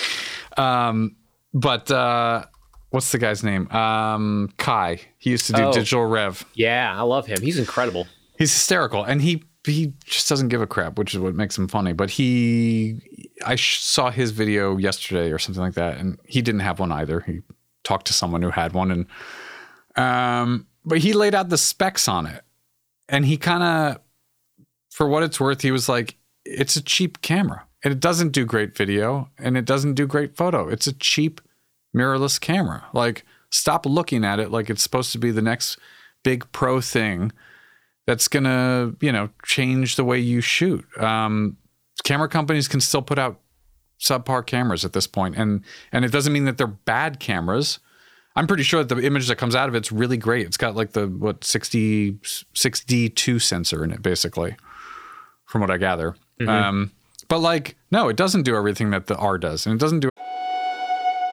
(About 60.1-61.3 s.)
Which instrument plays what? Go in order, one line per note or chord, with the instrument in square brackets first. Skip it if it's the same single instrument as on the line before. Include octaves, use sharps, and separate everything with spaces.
[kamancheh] F#5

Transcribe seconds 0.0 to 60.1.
Um, but uh, what's the guy's name? Um, Kai. He used to do Oh. DigitalRev. Yeah, I love him. He's incredible. He's hysterical, and he he just doesn't give a crap, which is what makes him funny. But he, I sh- saw his video yesterday or something like that, and he didn't have one either. He talked to someone who had one, and um, but he laid out the specs on it, and he kind of, for what it's worth, he was like, it's a cheap camera, and it doesn't do great video, and it doesn't do great photo. It's a cheap mirrorless camera. Like, stop looking at it like it's supposed to be the next big pro thing that's gonna you know change the way you shoot. Um, camera companies can still put out subpar cameras at this point, and and it doesn't mean that they're bad cameras. I'm pretty sure that the image that comes out of it's really great. It's got like the what 60 6D2 sensor in it, basically, from what I gather. Um, but like, no, it doesn't do everything that the R does, and it doesn't do